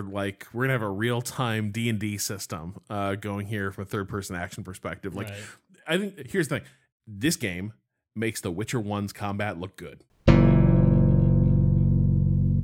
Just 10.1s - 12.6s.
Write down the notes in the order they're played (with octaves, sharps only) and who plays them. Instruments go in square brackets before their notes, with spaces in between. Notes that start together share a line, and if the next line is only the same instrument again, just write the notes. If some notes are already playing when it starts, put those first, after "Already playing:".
[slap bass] F#1 A#2 E3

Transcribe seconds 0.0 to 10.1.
Like we're gonna have a real time D and D system uh, going here from a third person action perspective. Like Right. I think here's the thing: this game makes the Witcher One's combat look good.